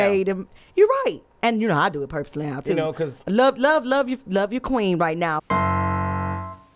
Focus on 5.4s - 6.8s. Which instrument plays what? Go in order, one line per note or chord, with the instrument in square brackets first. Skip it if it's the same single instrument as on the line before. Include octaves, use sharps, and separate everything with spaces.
[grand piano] F#1 [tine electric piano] E5 C6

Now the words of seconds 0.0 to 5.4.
made him. You're right. And you know I do it purposely now too. You know, cause love, love, love you, love your queen right now.